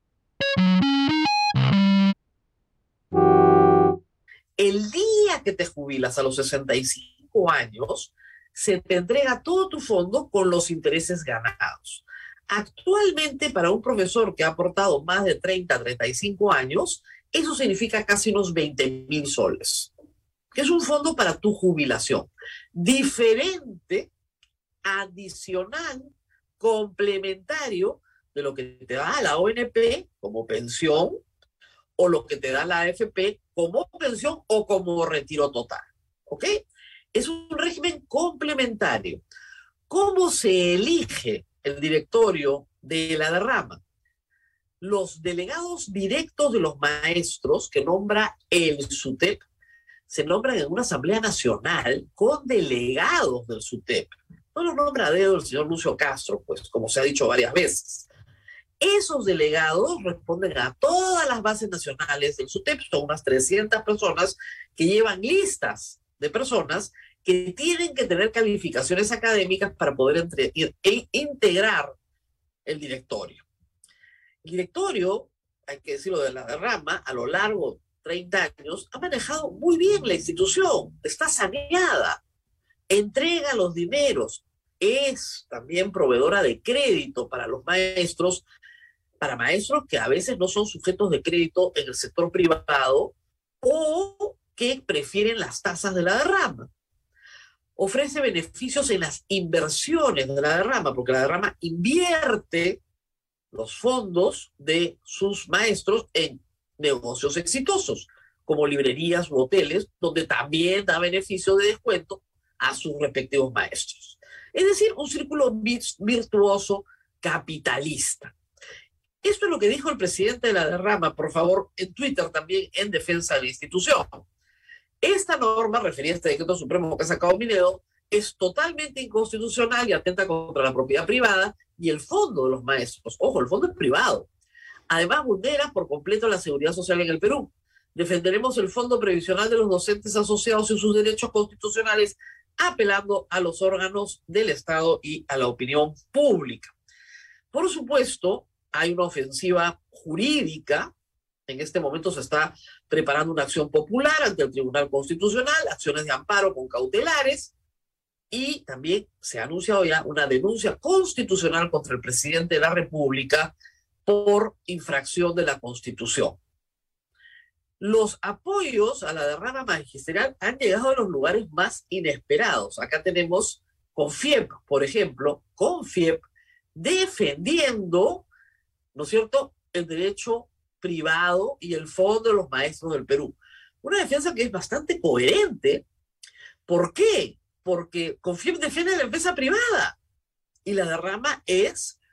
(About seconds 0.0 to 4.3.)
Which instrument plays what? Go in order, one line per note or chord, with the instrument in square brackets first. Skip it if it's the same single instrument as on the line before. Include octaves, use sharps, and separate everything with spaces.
[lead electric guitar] C#5
F#3
C#4
D#4
G#5
C2
G3
[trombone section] F#2 E3 F#4 G4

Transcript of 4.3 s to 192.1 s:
el día que te jubilas a los 65 años, se te entrega todo tu fondo con los intereses ganados. Actualmente, para un profesor que ha aportado más de 30, 35 años, eso significa casi unos 20 mil soles, que es un fondo para tu jubilación. Diferente, adicional, complementario de lo que te da la ONP como pensión o lo que te da la AFP como pensión o como retiro total. ¿Ok? Es un régimen complementario. ¿Cómo se elige el directorio de la derrama? los delegados directos de los maestros que nombra el SUTEP se nombran en una asamblea nacional con delegados del SUTEP. No los nombra a dedo el señor Lucio Castro, pues como se ha dicho varias veces. Esos delegados responden a todas las bases nacionales del SUTEP, son unas 300 personas que llevan listas de personas que tienen que tener calificaciones académicas para poder entre, e integrar el directorio directorio, hay que decirlo de la derrama, a lo largo 30 años, ha manejado muy bien la institución, está saneada, entrega los dineros, es también proveedora de crédito para los maestros para maestros que a veces no son sujetos de crédito en el sector privado o que prefieren las tasas de la derrama. Ofrece beneficios en las inversiones de la derrama, porque la derrama invierte los fondos de sus maestros en negocios exitosos, como librerías u hoteles, donde también da beneficio de descuento a sus respectivos maestros. Es decir, un círculo virtuoso capitalista. Esto es lo que dijo el presidente de la derrama, por favor, en Twitter también en defensa de la institución. Esta norma referida a este decreto supremo que ha sacado Minedo es totalmente inconstitucional y atenta contra la propiedad privada y el fondo de los maestros. Ojo, el fondo es privado. Además, vulnera por completo la seguridad social en el Perú. Defenderemos el fondo previsional de los docentes asociados y sus derechos constitucionales, apelando a los órganos del Estado y a la opinión pública. Por supuesto, hay una ofensiva jurídica. En este momento se está preparando una acción popular ante el Tribunal Constitucional, acciones de amparo con cautelares y también se ha anunciado ya una denuncia constitucional contra el presidente de la República por infracción de la Constitución. Los apoyos a la derrama magisterial han llegado a los lugares más inesperados. Acá tenemos Confiep, por ejemplo, Confiep defendiendo, ¿no es cierto?, el derecho privado y el fondo de los maestros del Perú. Una defensa que es bastante coherente. ¿Por qué? Porque Confiep defiende la empresa privada y la derrama es,